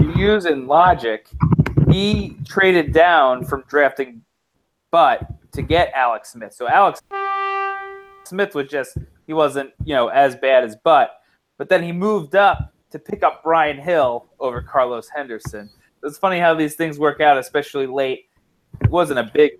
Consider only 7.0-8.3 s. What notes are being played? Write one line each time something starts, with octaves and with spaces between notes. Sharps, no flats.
G4